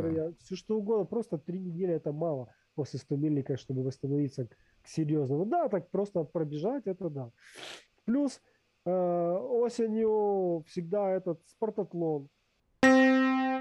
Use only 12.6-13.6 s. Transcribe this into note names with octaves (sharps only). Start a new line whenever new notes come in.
C4 A#6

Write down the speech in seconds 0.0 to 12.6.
вероятность. Все что угодно, просто три недели это мало после 100 мильника, чтобы восстановиться к серьезному. Да, так просто пробежать, это да. Плюс э, осенью всегда этот спартатлон,